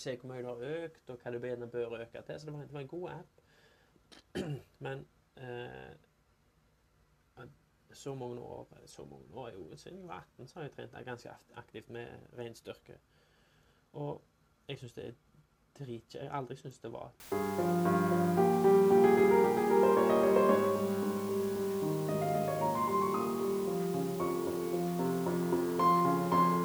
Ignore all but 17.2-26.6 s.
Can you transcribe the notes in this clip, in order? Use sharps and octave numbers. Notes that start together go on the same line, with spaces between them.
G2 G#4
F3
G2
F3
A#2 G4
G3 G4
A#2 G4
G#4
G3 G#4
A#4
A#2 G4
G#4
G3 A#4
C5
A#2 C#5
D#5
G3 C#5
C5
G#2 C#5
G3
G#2
G3
G3
D#3
G#2 D#5
F5
G#2 D#5
C#5
A#2 A#5
C6
G3 C6
C#6
A#2 D#6
G3
F3
C#3
F2 C#6
F2
F3
C3
F2
F2
F3 C6
C#3
F2 C6